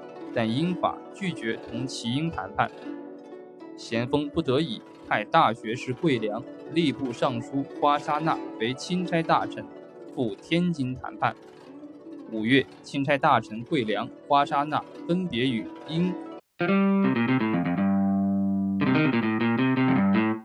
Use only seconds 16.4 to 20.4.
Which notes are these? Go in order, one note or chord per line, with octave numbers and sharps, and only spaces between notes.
F3
G3
C3
A#2
C3
A2
F2
F2
G2
D3
C3
D#3
C3
A#2
A2
A#2
C3
C3
F2
G2
A2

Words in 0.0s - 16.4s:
但英法拒绝同齐英谈判，咸丰不得已派大学士桂良、吏部尚书花沙纳为钦差大臣，赴天津谈判。五月，钦差大臣桂良、花沙纳分别与英、